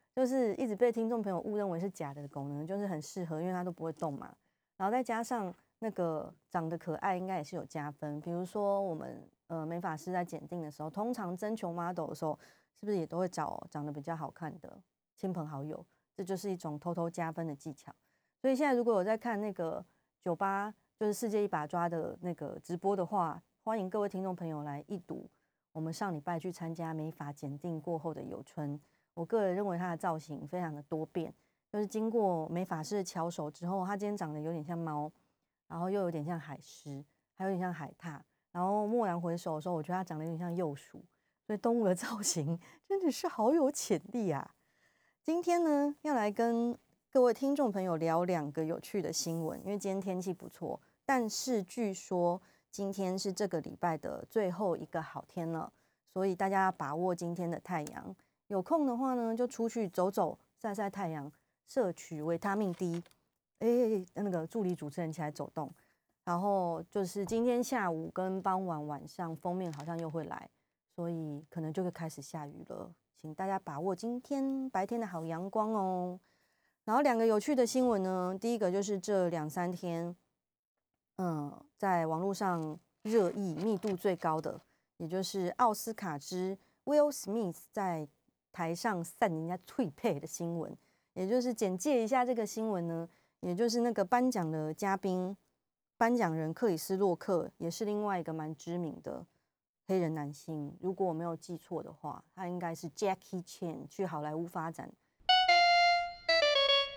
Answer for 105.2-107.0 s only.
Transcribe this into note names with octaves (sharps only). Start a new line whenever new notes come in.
F#5
F5
E5
D5
C#5
C#5